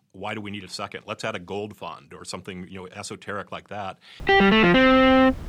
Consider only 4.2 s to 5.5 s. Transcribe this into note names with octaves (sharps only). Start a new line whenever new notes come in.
G4
G3
A3
F3
C4